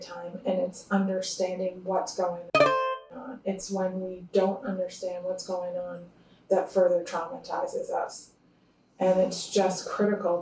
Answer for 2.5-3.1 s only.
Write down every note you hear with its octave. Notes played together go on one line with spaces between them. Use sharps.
D#5
D5
C5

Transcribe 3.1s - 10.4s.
on. It's when we don't understand what's going on that further traumatizes us and it's just critical